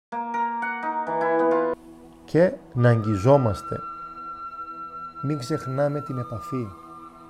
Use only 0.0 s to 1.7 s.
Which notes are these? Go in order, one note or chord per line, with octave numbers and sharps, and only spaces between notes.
A#3
A#4
F#5
D#4
E3
E4
B3
F4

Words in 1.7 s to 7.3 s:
Και να αγγιζόμαστε. Μην ξεχνάμε την επαφή.